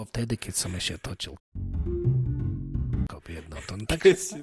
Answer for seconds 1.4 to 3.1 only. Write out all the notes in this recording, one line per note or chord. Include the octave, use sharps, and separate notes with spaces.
F#1
E2
F4
B2
D4
F#1
B2
G2